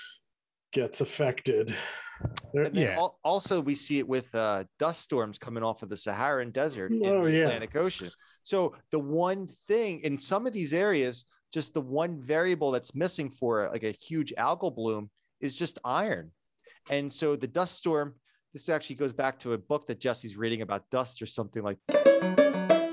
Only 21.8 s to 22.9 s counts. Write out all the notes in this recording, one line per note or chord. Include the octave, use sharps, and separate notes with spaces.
D4
D5
E4 C#5
F#3
C#4 D5
F#3
E4 E5